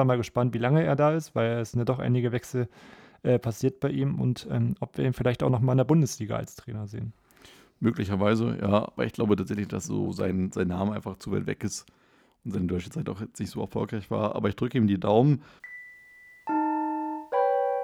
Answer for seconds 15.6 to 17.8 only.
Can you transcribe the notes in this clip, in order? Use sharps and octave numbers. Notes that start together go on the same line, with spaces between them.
B6
D#4 A5
B4 C#5 G5 B5